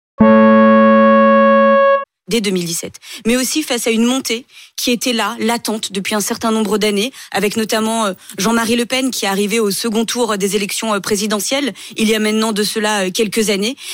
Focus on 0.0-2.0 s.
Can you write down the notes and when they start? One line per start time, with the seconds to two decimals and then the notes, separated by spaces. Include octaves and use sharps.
0.20 A3 C#5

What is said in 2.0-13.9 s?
Dès 2017. Mais aussi face à une montée qui était là, latente, depuis un certain nombre d'années, avec notamment euh, Jean-Marie Le Pen qui est arrivé au second tour des élections euh, présidentielles, il y a maintenant de cela euh, quelques années,